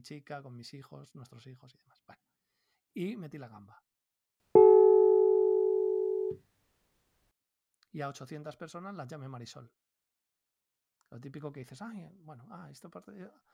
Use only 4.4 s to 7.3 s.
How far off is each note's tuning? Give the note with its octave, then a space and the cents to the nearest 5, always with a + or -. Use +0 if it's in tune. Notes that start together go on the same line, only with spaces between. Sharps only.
F#4 +40 A4 -40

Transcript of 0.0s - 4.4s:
chica, con mis hijos, nuestros hijos y demás. Bueno, y metí la gamba.